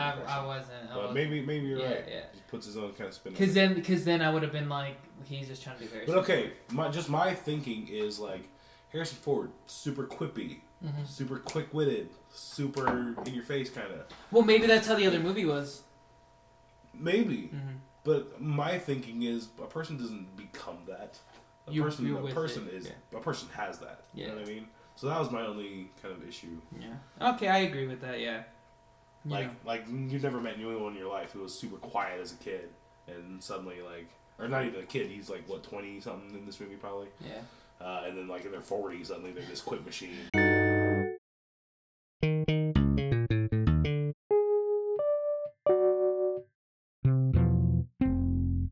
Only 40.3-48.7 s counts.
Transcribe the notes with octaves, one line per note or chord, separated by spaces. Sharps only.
G2 D#4 F#4 A4 F#5 A6 C#7
D#3
D#3
C#2
C#3
A#2
A2
A2
D#2
D3
G#4
D5
F#4 D5
C3
E2 B2 F3
F1 C4